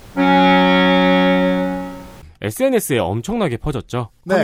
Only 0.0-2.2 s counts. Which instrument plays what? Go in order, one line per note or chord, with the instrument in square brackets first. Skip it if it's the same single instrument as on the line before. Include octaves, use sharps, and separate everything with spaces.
[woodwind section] F#3 C#4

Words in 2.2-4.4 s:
SNS에 엄청나게 퍼졌죠. 네.